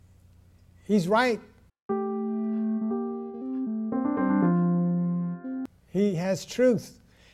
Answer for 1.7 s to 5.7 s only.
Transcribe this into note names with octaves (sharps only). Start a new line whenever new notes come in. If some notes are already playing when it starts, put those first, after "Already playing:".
A3 G4
A3
A#3 G4
A#3
C4
A3
A#3 C4
D4
G3 C4
D4
F3 F4
C4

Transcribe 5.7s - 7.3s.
He has truth.